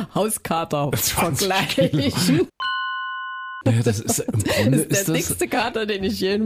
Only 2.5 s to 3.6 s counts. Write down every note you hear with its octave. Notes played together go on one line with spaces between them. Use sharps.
C6 F#6 F#7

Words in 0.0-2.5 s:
Hauskater 20 vergleichen.